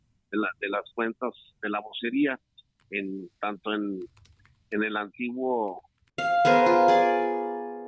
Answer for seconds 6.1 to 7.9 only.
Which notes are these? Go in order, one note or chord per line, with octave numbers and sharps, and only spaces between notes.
F5
B3 G#4 A#4 C5
F4
G#4 D5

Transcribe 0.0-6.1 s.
la, de, las cuentas de la vocería, en, tanto en, en el antiguo